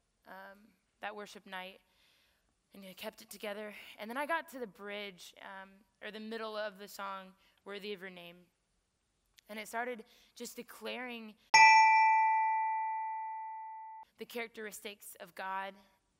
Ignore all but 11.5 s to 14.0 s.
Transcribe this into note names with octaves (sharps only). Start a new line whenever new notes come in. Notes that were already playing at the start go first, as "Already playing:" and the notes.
A5 B6 D7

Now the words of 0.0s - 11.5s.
um, that worship night, and I kept it together. And then I got to the bridge, um, or the middle of the song, Worthy of Your Name. And it started just declaring